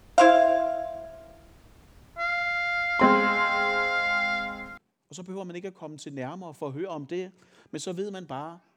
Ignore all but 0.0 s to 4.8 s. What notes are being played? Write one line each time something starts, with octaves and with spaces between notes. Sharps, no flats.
E4 C5 F5
F5
G#3 C4 C6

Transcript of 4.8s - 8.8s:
og så behøver man ikke at komme til nærmere for at høre om det, men så ved man bare,